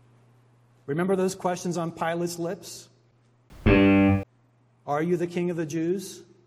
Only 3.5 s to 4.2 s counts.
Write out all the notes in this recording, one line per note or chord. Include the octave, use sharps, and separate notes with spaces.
G2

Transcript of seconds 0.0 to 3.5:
Remember those questions on Pilate's lips?